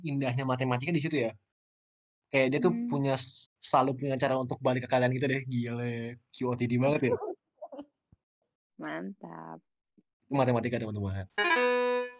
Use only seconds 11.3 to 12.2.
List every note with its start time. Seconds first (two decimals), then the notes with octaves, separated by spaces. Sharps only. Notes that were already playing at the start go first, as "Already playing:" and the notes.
11.38 G#3
11.44 F4
11.50 E4
11.56 B3